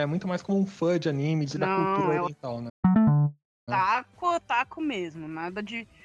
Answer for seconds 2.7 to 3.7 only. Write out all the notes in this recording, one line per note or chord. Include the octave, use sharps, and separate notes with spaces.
F#3
A3
D3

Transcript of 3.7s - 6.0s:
Otaku, otaku mesmo, nada de